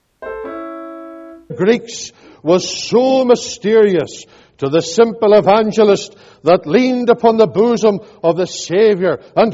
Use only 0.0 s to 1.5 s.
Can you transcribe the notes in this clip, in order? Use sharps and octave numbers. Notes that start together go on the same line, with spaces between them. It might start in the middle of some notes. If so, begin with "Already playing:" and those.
A4 C5
C#4 E4